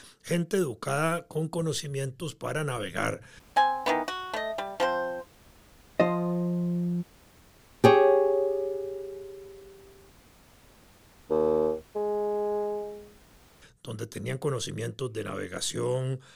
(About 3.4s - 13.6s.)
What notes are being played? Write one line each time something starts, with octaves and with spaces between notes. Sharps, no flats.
C4 G#5
D#3 E3 B3
F#4
A3 D#5
G3
F3 C4 C5
F3 F4 C5 D#5
G4 G#4 C#5
D#2
G#3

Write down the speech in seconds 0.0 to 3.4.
gente educada con conocimientos para navegar,